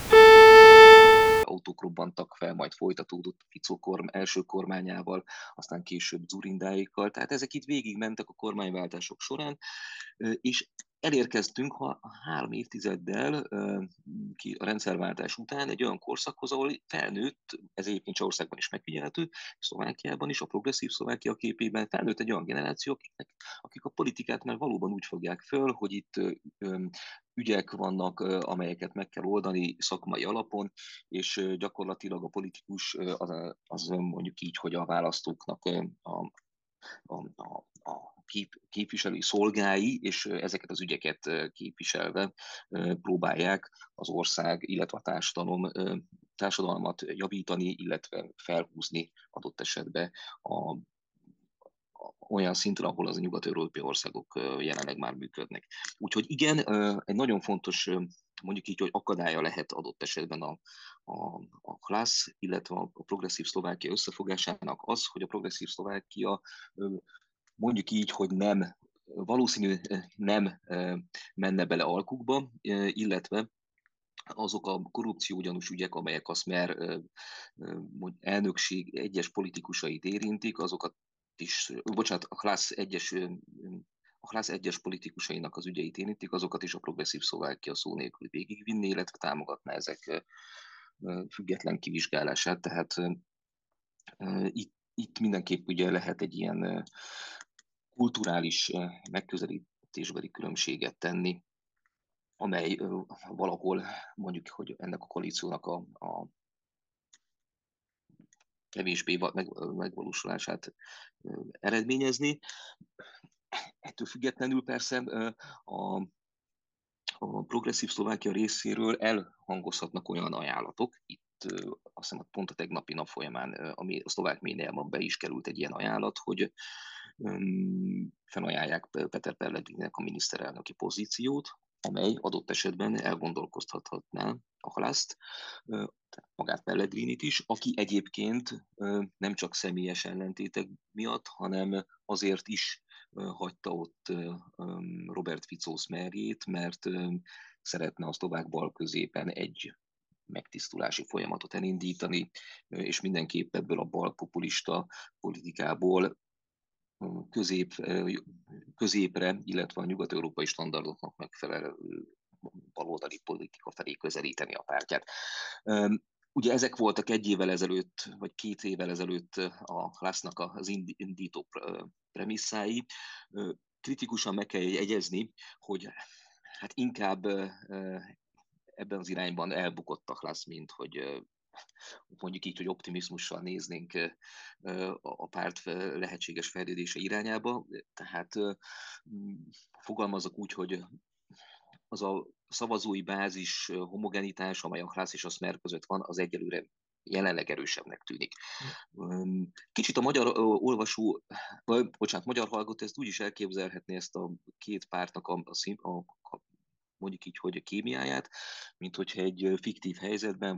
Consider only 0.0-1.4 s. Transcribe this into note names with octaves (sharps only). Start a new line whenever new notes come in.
A4